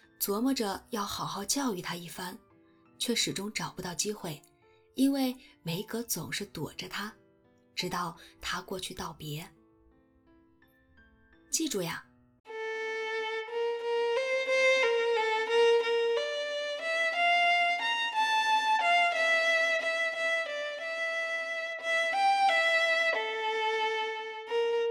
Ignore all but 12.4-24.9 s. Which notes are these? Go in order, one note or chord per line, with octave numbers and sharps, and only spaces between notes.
A4
A#4
A#4
C5
C5
A#4
A4
A#4
A#4
D5
E5
F5
A#5
A5
F5
E5
E5
E5
D5
E5
E5
G5
E5
A4
A#4